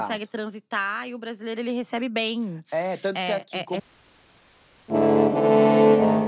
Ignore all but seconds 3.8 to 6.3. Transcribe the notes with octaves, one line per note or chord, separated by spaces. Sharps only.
G#2 D3 A3 E4
D3 E3 A3 C4
G#2 D#3 A3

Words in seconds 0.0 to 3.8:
consegue transitar e o brasileiro ele recebe bem. É, tanto que É, aqui é, como…